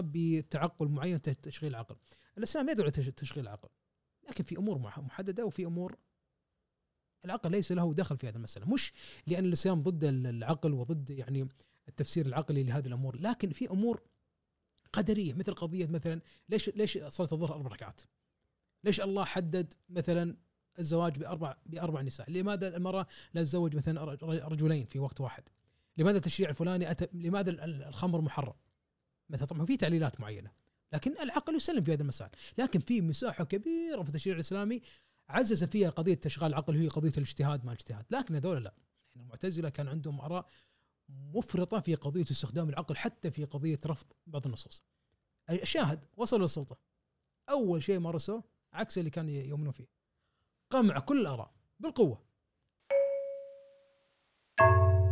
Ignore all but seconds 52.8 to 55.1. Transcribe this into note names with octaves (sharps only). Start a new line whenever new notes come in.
C#5
F#2 A2 E5 G#6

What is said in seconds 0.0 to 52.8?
بتعقل معين تشغيل العقل الإسلام يدعو تشغيل العقل لكن في أمور مح- محددة وفي أمور العقل ليس له دخل في هذه المسألة. مش لأن الإسلام ضد العقل وضد يعني التفسير العقلي لهذه الأمور لكن في أمور قدرية مثل قضية مثلا ليش ليش صلاة الظهر أربع ركعات؟ ليش الله حدد مثلا الزواج باربع بأربع نساء؟ لماذا المرأة لا تتزوج مثلا رج- رجلين في وقت واحد؟ لماذا التشريع الفلاني أتى لماذا ال- ال- الخمر محرم؟ مثلا طبعا في تعليلات معينة لكن العقل يسلم في هذه المسائل، لكن في مساحة كبيرة في التشريع الإسلامي عزز فيها قضية تشغيل العقل هي قضية الاجتهاد ما الاجتهاد، لكن هذول لا يعني المعتزله كان عندهم آراء مفرطة في قضية استخدام العقل حتى في قضية رفض بعض النصوص. الشاهد وصلوا للسلطة. أول شيء مارسوه عكس اللي كانوا يؤمنون فيه. قمع كل الآراء بالقوة.